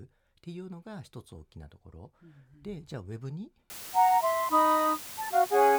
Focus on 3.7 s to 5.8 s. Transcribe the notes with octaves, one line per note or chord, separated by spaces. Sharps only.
F#5 A#5
E5 C6
D#4 B5 D#6
A5
F#4 F5
C#4 G#4 F#5 G#5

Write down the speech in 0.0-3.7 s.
っていうのが一つ大きなところ。うんでじゃあ Web2 っ